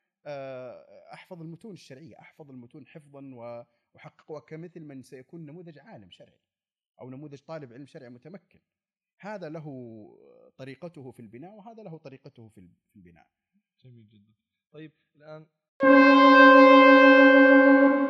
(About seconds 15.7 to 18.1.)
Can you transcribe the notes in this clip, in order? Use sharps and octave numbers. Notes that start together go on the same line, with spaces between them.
C#4 C5